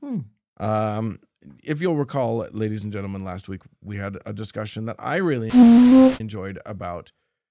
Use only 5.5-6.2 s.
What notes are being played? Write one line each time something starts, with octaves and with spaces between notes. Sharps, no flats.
B3
A#3
B3
C4